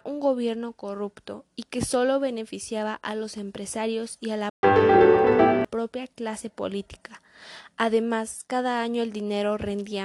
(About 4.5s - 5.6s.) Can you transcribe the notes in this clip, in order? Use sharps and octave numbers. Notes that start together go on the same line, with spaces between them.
G2 G4
A4
F#3 G4
A4
G4
B3 A4
E4 G4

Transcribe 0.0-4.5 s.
un gobierno corrupto y que solo beneficiaba a los empresarios y a la